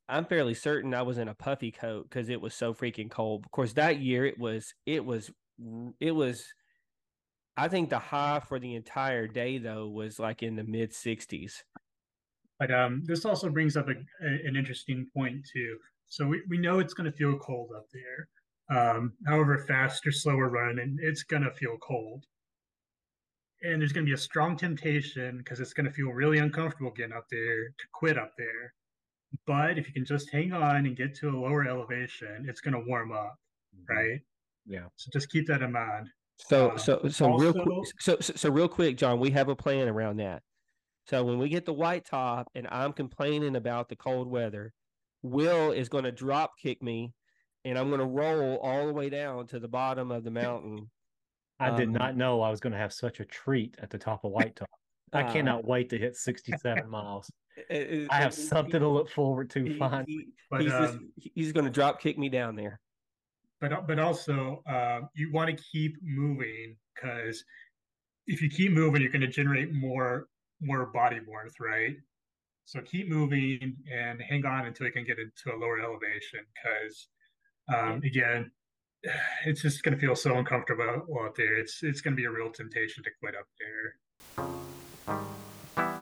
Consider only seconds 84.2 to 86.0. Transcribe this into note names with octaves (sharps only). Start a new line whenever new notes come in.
F2 C#3 F3
G#2 D#3 G3
E3 G3 B3 E4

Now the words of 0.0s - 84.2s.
I'm fairly certain I was in a puffy coat because it was so freaking cold. Of course, that year it was it was it was I think the high for the entire day though was like in the mid 60s. But um, this also brings up a, a, an interesting point too. So we, we know it's going to feel cold up there. Um, however fast or slow we're running, it's going to feel cold. And there's going to be a strong temptation because it's going to feel really uncomfortable getting up there to quit up there. But if you can just hang on and get to a lower elevation, it's going to warm up, mm-hmm. right? Yeah. So just keep that in mind. So uh, so so also, real quick so, so so real quick, John, we have a plan around that. So when we get the white top and I'm complaining about the cold weather, Will is going to drop kick me and I'm going to roll all the way down to the bottom of the mountain. I um, did not know I was going to have such a treat at the top of White Top. I uh, cannot wait to hit 67 miles. It, I have something to look forward to. He, fine. He, he's, um, he's going to drop kick me down there but but also uh, you want to keep moving because if you keep moving, you're going to generate more more body warmth, right? So keep moving and hang on until you can get into a lower elevation because um, again, it's just going to feel so uncomfortable out there. It's it's going to be a real temptation to quit up there.